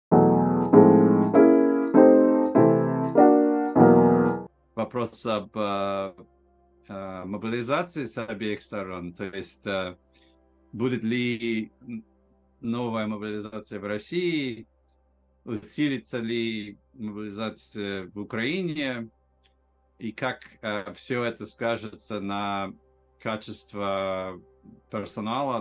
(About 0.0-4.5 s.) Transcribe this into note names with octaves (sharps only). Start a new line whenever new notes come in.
E2 B2 F#3 A3
A2 F3 G#3 C4 D#4
A#3 C#4 E4 G#4
A3 C4 D#4 G4 C5
C3 E3 A3 C4 E4
A#3 D4 F#4
E2 B2 F#3 A#3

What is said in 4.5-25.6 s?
Вопрос об э, э, мобилизации с обеих сторон. То есть э, будет ли новая мобилизация в России, усилится ли мобилизация в Украине, и как э, все это скажется на качество персонала,